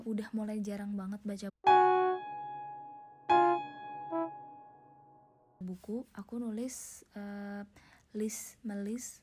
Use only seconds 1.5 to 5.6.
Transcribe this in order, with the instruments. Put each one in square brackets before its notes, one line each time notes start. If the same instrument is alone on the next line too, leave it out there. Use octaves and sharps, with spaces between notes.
[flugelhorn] F#4 [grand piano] G#5
[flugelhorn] F4 [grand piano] G#5
[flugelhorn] E4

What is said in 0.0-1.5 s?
udah mulai jarang banget baca